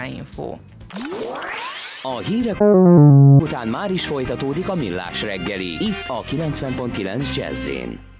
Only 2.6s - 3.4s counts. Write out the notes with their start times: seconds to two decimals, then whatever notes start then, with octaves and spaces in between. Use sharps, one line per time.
2.60 G#3
2.74 F#3
2.85 F3
2.97 D3
3.10 C#3